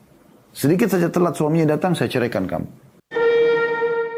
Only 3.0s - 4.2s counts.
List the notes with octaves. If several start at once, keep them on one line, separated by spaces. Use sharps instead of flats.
A#4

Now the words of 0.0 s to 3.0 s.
Sedikit saja telat suaminya datang, saya ceraikan kamu.